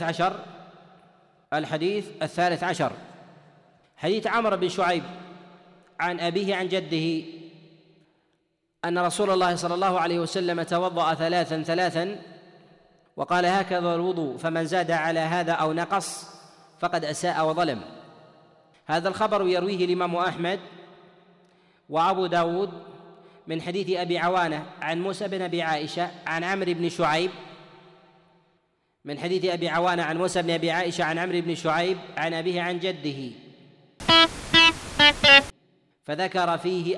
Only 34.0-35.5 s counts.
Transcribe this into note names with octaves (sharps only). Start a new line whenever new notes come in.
E4
E4
D4
D4
C#4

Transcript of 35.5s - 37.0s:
فذكر فيه